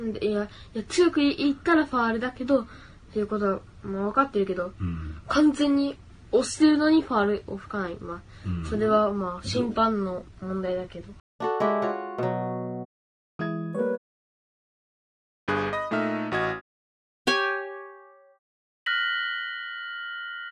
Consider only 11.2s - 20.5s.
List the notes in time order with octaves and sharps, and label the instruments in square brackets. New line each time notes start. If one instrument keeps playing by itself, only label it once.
[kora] D4 F#4 A4
G#3 D4 E4 G4
F4 F#4 C#5
B2 F#3
[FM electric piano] E3 G#3 E4 [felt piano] D#6 G#6
[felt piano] G3 A#3 [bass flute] B4 [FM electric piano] C#5
[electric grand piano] G1 G2 G#4 F#6
D#5 B5 D#6 A#6
A#2 A3 D#4 E5 F6
A1 F#4 D#5 G#6
[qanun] G4 C#5 G#5
[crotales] F6 F#6 A#6 B6 F#7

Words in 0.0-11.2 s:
いや、いや、強く言ったらファールだけど、っていうことは、まあ分かってるけど、うん。完全に押してるのにファールを吹かない。まうんあ、それはまあ、審判の問題だけど。